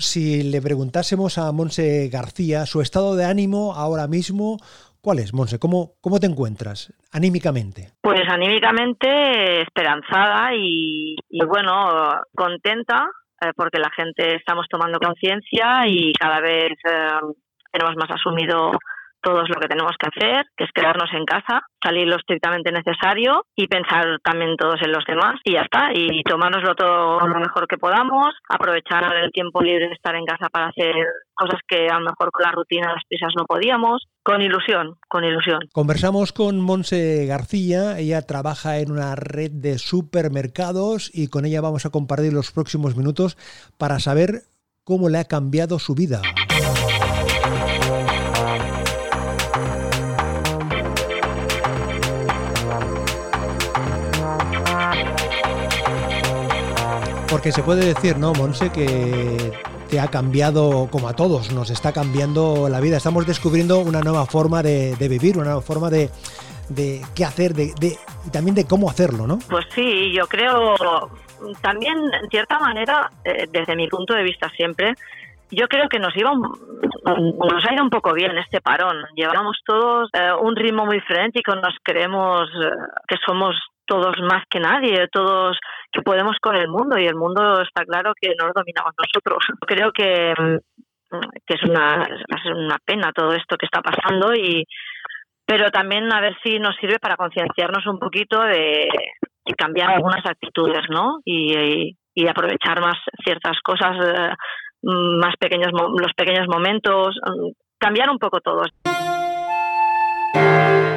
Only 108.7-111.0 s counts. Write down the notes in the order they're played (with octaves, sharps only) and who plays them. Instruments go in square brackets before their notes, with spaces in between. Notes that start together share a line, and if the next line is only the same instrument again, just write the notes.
[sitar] F4
[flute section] A5
[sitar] A2 D#3 [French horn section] G4 [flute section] C#5 F5 C6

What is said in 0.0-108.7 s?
si le preguntásemos a Monse García su estado de ánimo ahora mismo. ¿Cuál es, Monse? ¿Cómo, cómo te encuentras anímicamente? Pues anímicamente esperanzada y, bueno, contenta eh, porque la gente estamos tomando conciencia y cada vez eh, tenemos más asumido todos lo que tenemos que hacer, que es quedarnos en casa, salir lo estrictamente necesario y pensar también todos en los demás y ya está, y tomárnoslo todo lo mejor que podamos, aprovechar el tiempo libre de estar en casa para hacer cosas que a lo mejor con la rutina, las prisas no podíamos, con ilusión, con ilusión. Conversamos con Monse García, ella trabaja en una red de supermercados y con ella vamos a compartir los próximos minutos para saber cómo le ha cambiado su vida. Porque se puede decir, ¿no, Monse, que te ha cambiado, como a todos, nos está cambiando la vida. Estamos descubriendo una nueva forma de, vivir, una nueva forma de, de qué hacer, de, y también de cómo hacerlo, ¿no? Pues sí, yo creo también, en cierta manera, eh, desde mi punto de vista siempre, yo creo que nos iba nos ha ido un poco bien este parón. Llevamos todos eh, un ritmo muy frenético, nos creemos eh, que somos todos más que nadie, todos que podemos con el mundo y el mundo está claro que no lo dominamos nosotros. Creo que, mm, que es, una, es una pena todo esto que está pasando y pero también a ver si nos sirve para concienciarnos un poquito de, cambiar algunas actitudes, ¿no? Y, y, aprovechar más ciertas cosas, eh, más pequeños los pequeños momentos, cambiar un poco todos